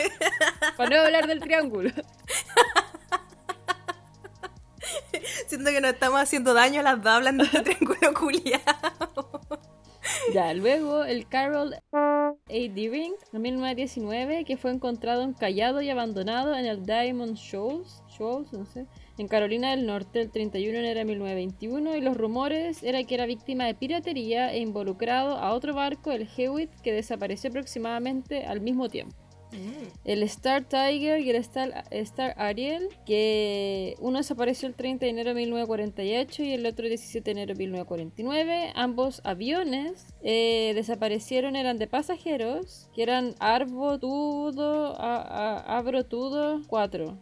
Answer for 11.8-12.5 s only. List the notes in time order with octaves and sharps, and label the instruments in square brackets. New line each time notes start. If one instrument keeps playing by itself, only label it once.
[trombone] D4